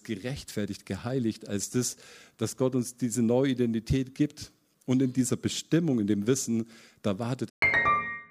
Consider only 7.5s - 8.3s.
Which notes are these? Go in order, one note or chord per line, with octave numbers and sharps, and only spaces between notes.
C7
A#6
D6